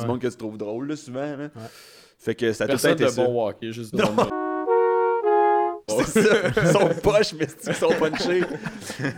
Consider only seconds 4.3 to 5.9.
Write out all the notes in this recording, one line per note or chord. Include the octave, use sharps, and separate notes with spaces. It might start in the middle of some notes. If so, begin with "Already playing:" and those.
Already playing: D#4 F#4
F#4 A#4
F4 G#4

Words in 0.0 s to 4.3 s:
du monde que tu trouves drôle là, souvent. Là. Fait que ça a tout le temps Personne été de ça. bon hockey, juste Non,